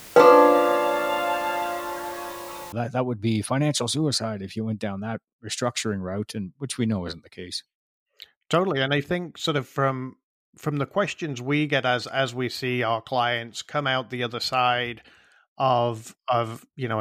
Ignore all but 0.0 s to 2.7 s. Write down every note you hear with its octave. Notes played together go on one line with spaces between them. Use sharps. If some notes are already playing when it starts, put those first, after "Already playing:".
F3 A#3 C#4 D4 B4 F5 A5